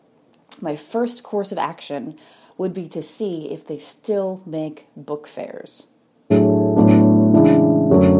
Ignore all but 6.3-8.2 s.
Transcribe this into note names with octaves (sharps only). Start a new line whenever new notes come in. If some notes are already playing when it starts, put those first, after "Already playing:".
Already playing: A2 F#3 A3 D4 G#4
A2 F#3 B3 D4
C#3 E3 G#3 D4
F#2 D3 F#3 A3 D4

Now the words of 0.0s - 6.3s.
my first course of action would be to see if they still make book fairs.